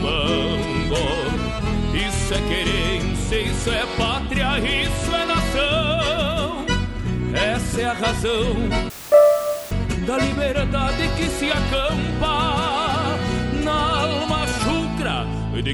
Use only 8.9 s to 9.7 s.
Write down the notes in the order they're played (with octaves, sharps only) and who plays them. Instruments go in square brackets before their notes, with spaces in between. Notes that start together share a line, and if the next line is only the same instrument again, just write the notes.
[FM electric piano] D5 E5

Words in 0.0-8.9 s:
mango. Isso é querência, isso é pátria, isso é nação. Essa é a razão